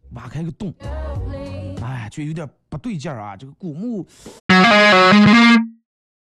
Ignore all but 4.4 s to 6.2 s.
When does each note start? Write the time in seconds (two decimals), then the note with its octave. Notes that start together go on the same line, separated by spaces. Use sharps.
4.50 F#3
4.64 A#3
4.71 G#3
4.92 F#3
5.12 G#3
5.27 G#3
5.33 A#3